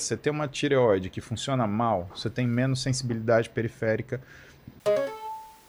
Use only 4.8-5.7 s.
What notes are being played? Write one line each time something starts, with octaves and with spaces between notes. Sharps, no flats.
G#3
C#4
A4